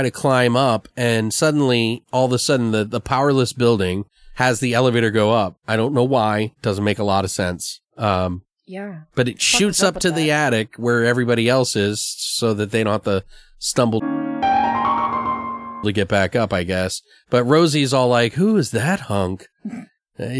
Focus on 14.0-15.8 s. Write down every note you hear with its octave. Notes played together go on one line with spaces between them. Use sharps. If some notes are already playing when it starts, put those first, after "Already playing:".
Already playing: D#3 A#3 C#4
G5
G#5
A#5
C6
C#6
C#6
C6
C6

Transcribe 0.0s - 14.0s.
to climb up. And suddenly, all of a sudden, the, the powerless building has the elevator go up. I don't know why. Doesn't make a lot of sense. Um, Yeah. but it shoots up up to the that? attic where everybody else is so that they don't have to stumble